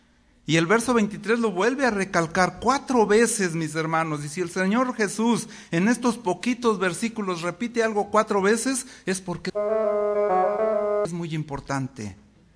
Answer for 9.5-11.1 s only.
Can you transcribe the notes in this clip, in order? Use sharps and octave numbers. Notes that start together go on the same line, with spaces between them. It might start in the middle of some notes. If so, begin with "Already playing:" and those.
G#3
A3
G#3
G#3
F#3
G#3
A3
G#3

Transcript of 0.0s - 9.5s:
Y el verso 23 lo vuelve a recalcar cuatro veces, mis hermanos. Y si el Señor Jesús en estos poquitos versículos repite algo cuatro veces, es porque